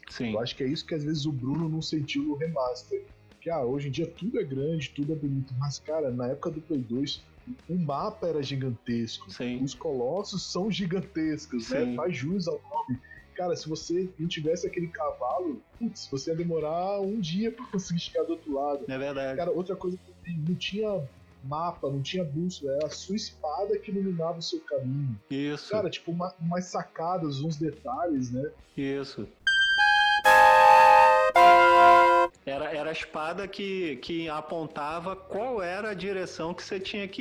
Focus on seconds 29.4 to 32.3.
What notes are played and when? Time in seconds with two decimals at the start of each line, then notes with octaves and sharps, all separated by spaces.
29.47 G6
29.79 G#5
30.25 C5 D#5 G#5 A5
31.36 F4 C5 F5 B5